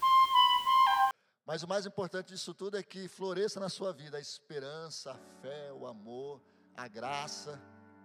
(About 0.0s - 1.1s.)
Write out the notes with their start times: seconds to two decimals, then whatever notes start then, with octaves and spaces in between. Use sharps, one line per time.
0.02 C6
0.34 B5
0.66 C6
0.87 G5